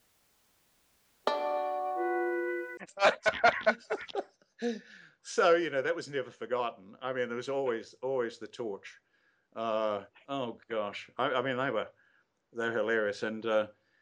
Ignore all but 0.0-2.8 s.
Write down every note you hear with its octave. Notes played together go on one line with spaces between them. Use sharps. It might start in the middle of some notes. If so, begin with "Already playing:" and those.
D4 F#4 D5
F4 B4